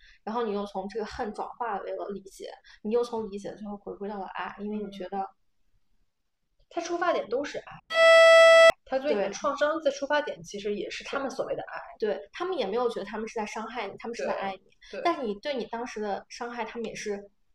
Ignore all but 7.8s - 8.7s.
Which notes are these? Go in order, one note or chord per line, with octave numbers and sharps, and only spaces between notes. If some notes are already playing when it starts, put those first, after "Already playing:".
E5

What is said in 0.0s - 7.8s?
然后你又从这个恨转化为了理解，你又从理解最后回归到了爱，因为你嗯觉得它出发点都是爱，